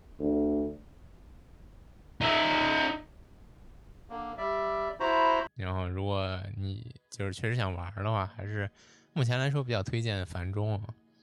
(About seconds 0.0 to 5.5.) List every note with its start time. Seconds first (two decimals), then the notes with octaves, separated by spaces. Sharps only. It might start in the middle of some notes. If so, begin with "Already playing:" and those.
0.19 D2
2.21 D#4 E5
4.10 D3 A#3
4.38 G3 D5 E5
5.00 E4 F#4 C5 A#5 B5